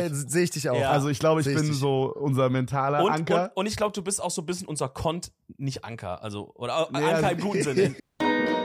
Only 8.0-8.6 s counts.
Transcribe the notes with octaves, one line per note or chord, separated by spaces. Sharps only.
G#3 B3 D#4
F#3 A#3
D#4